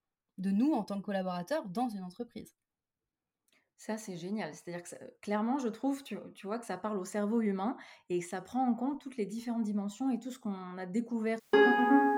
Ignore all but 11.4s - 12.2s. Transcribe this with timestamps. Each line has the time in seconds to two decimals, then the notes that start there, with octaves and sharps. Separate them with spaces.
11.53 C#4 G#4
11.66 B3
11.78 B3
11.90 C#4